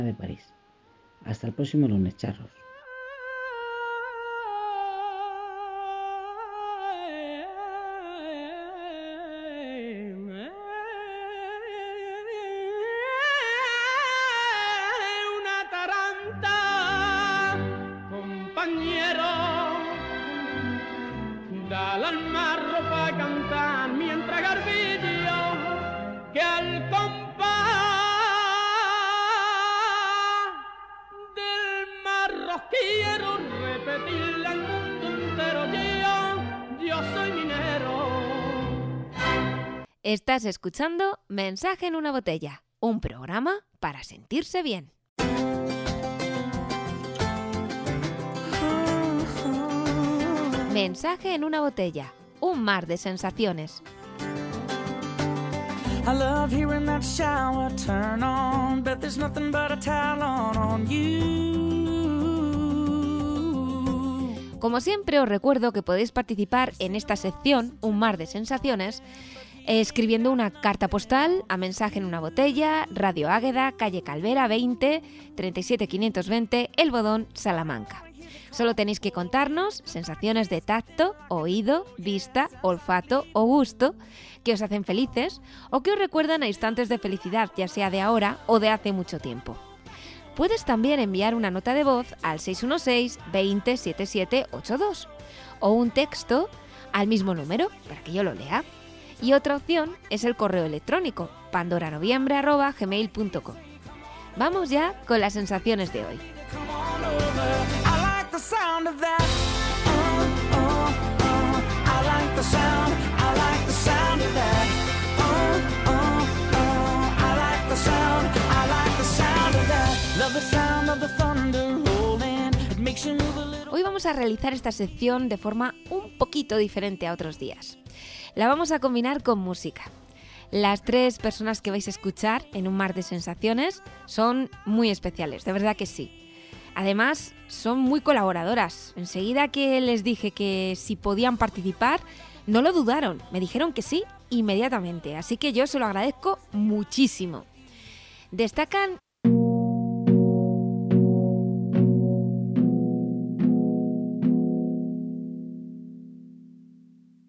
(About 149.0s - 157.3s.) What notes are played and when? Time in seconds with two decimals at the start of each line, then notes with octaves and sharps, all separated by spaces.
149.25 B2 F#3 A#3
150.07 B2 F#3 A#3
150.91 B2 F#3 A#3
151.73 B2 F#3 A#3
152.56 F3 G#3 B3
153.39 F3 G#3 B3
154.22 F3 G#3 B3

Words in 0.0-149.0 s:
de París. Hasta el próximo lunes, charros. Estás escuchando Mensaje en una botella, un programa para sentirse bien. Mensaje en una botella, un mar de sensaciones. I love hearing that shower turn on, but there's nothing but a towel on, on you. Como siempre os recuerdo que podéis participar en esta sección, Un mar de sensaciones, escribiendo una carta postal a mensaje en una botella, Radio Águeda, calle Calvera 20, 37520, El Bodón, Salamanca. Solo tenéis que contarnos sensaciones de tacto, oído, vista, olfato o gusto que os hacen felices o que os recuerdan a instantes de felicidad, ya sea de ahora o de hace mucho tiempo. Puedes también enviar una nota de voz al 616 20 82 o un texto al mismo número para que yo lo lea. Y otra opción es el correo electrónico pandoranoviembre.gmail.com. Vamos ya con las sensaciones de hoy. Hoy vamos a realizar esta sección de forma un poquito diferente a otros días. La vamos a combinar con música. Las tres personas que vais a escuchar en un mar de sensaciones son muy especiales, de verdad que sí. Además, son muy colaboradoras. Enseguida que les dije que si podían participar, no lo dudaron, me dijeron que sí inmediatamente, así que yo se lo agradezco muchísimo. Destacan